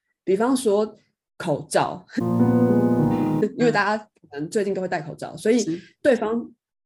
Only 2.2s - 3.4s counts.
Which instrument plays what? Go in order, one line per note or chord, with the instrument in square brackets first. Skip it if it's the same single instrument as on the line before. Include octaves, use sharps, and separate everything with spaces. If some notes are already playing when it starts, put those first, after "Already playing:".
Already playing: [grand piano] A#2 F3
B3
G#3
D#3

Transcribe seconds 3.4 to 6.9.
因为嗯大家可能最近都会戴口罩，所以是对方。